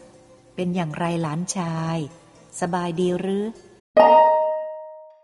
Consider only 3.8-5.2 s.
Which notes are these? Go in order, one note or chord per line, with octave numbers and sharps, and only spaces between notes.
D#5 A#5